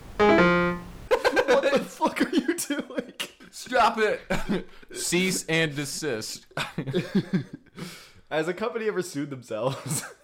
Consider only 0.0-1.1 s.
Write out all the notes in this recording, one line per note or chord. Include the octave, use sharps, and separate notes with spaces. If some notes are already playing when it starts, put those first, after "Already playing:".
G#3
E4
F3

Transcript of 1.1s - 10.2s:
what the fuck are you doing? Stop it! Cease and desist. Has a company ever sued themselves?